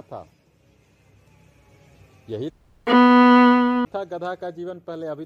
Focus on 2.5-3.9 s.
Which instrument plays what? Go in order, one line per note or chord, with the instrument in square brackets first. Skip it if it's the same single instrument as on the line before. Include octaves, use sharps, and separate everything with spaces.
[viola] B3